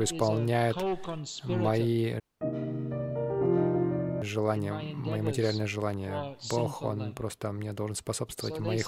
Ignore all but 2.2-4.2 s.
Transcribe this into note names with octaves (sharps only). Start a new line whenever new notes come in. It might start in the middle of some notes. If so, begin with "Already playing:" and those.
C3 D#3 A#3 D#5
D5
A#4
G4
C3 F3 C4 F4
D#4
F4
D5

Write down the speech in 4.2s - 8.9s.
желания, мои материальные желания. Бог, Он просто мне должен способствовать моих